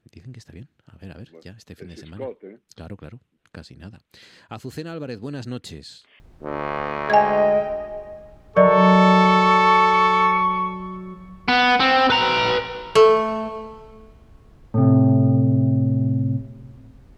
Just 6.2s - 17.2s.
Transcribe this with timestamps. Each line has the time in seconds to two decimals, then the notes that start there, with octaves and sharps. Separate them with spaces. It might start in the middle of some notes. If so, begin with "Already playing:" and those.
6.43 D2
7.10 G#3 D#5 G5 G#5 G#6
8.56 F#3 A4 A#4 D5 D#5 C#6
11.48 B3
11.80 C4
12.10 B4 A#5
12.95 A3
14.74 A2 C3